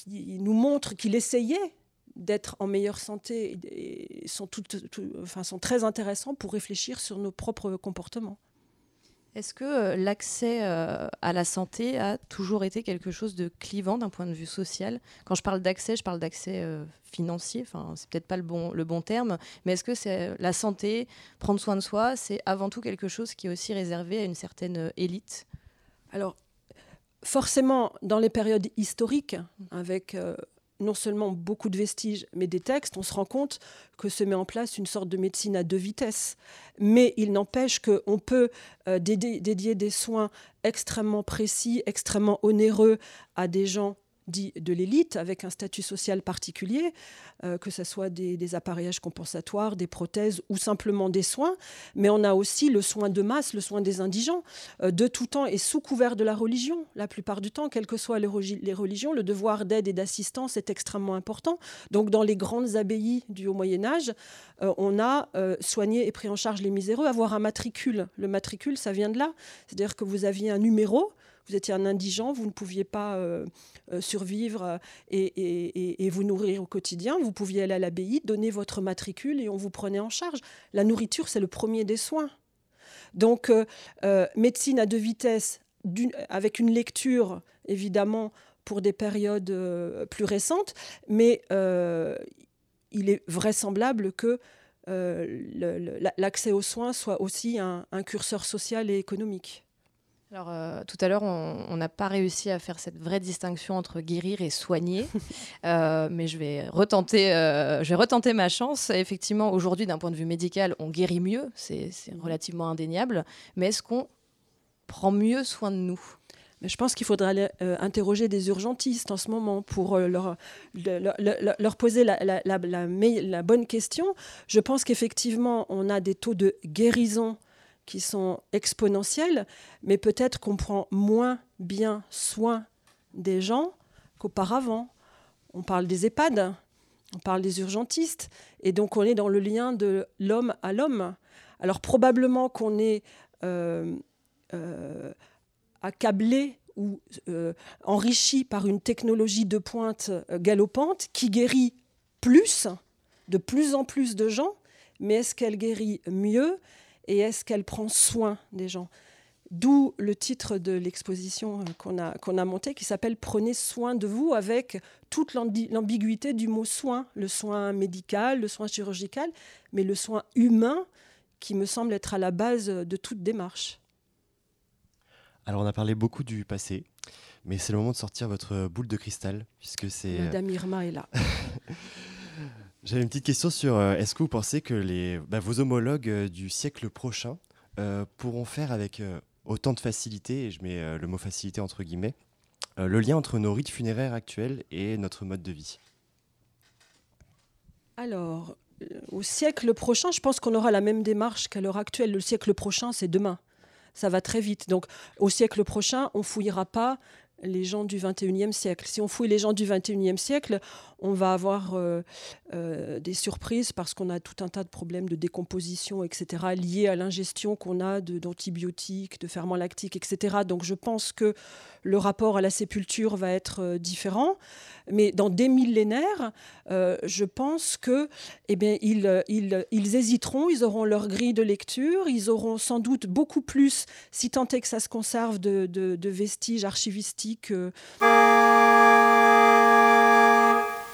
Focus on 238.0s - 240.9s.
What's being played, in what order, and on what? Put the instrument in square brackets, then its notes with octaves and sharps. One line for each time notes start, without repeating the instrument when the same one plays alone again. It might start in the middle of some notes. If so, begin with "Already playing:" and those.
[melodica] A#3 G#4 D6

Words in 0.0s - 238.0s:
nous montre qu'il essayait d'être en meilleure santé et sont, enfin, sont très intéressants pour réfléchir sur nos propres comportements. Est-ce que euh, l'accès euh, à la santé a toujours été quelque chose de clivant d'un point de vue social? Quand je parle d'accès, je parle d'accès financier, enfin, c'est peut-être pas le bon, le bon terme, mais est-ce que c'est la santé, prendre soin de soi, c'est avant tout quelque chose qui est aussi réservé à une certaine élite? Alors, forcément, dans les périodes historiques, avec euh, non seulement beaucoup de vestiges, mais des textes, on se rend compte que se met en place une sorte de médecine à deux vitesses. Mais il n'empêche qu'on peut euh, dédier des soins extrêmement précis, extrêmement onéreux à des gens dit de l'élite, avec un statut social particulier, euh, que ce soit des, appareillages compensatoires, des prothèses ou simplement des soins. Mais on a aussi le soin de masse, le soin des indigents, euh, de tout temps et sous couvert de la religion. La plupart du temps, quelles que soient les, religions, le devoir d'aide et d'assistance est extrêmement important. Donc dans les grandes abbayes du Haut Moyen Âge, euh, on a soigné et pris en charge les miséreux. Avoir un matricule, le matricule, ça vient de là. C'est-à-dire que vous aviez un numéro vous étiez un indigent, vous ne pouviez pas euh, euh, survivre euh, et, vous nourrir au quotidien. Vous pouviez aller à l'abbaye, donner votre matricule et on vous prenait en charge. La nourriture, c'est le premier des soins. Donc, médecine à deux vitesses, avec une lecture, évidemment, pour des périodes plus récentes, mais il est vraisemblable que l'accès aux soins soit aussi un curseur social et économique. Alors, euh, tout à l'heure, on n'a pas réussi à faire cette vraie distinction entre guérir et soigner, euh, mais je vais, retenter, euh, je vais retenter ma chance. Effectivement, aujourd'hui, d'un point de vue médical, on guérit mieux, c'est relativement indéniable, mais est-ce qu'on prend mieux soin de nous? Je pense qu'il faudra aller, interroger des urgentistes en ce moment pour leur, leur, poser la, la, bonne question. Je pense qu'effectivement, on a des taux de guérison qui sont exponentielles, mais peut-être qu'on prend moins bien soin des gens qu'auparavant. On parle des EHPAD, on parle des urgentistes, et donc on est dans le lien de l'homme à l'homme. Alors probablement qu'on est euh, euh, accablé ou euh, enrichi par une technologie de pointe galopante qui guérit plus, de plus en plus de gens, mais est-ce qu'elle guérit mieux? Et est-ce qu'elle prend soin des gens? D'où le titre de l'exposition euh, qu'on a, qu'on a montée qui s'appelle Prenez soin de vous avec toute l'ambiguïté du mot soin, le soin médical, le soin chirurgical, mais le soin humain qui me semble être à la base de toute démarche. Alors on a parlé beaucoup du passé, Mais c'est le moment de sortir votre boule de cristal, puisque c'est... Madame Irma est là. J'avais une petite question sur est-ce que vous pensez que les, bah, vos homologues du siècle prochain pourront faire avec autant de facilité, et je mets le mot facilité entre guillemets, le lien entre nos rites funéraires actuels et notre mode de vie? Alors, au siècle prochain, je pense qu'on aura la même démarche qu'à l'heure actuelle. Le siècle prochain, c'est demain. Ça va très vite. Donc, au siècle prochain, on fouillera pas les gens du 21e siècle. Si on fouille les gens du 21e siècle, on va avoir euh, euh, des surprises parce qu'on a tout un tas de problèmes de décomposition, etc., liés à l'ingestion qu'on a d'antibiotiques, de, ferments lactiques, etc. Donc je pense que le rapport à la sépulture va être euh, différent. Mais dans des millénaires, je pense que, eh bien, ils, ils, hésiteront, ils auront leur grille de lecture, ils auront sans doute beaucoup plus, si tant est que ça se conserve, de, vestiges archivistiques euh,